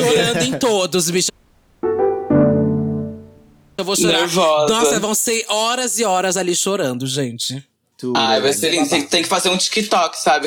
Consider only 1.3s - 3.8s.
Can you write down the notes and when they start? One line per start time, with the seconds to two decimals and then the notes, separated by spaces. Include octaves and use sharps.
1.83 F#4 A4
1.99 G4 B4
2.30 F#2 D3 A3 B3 D4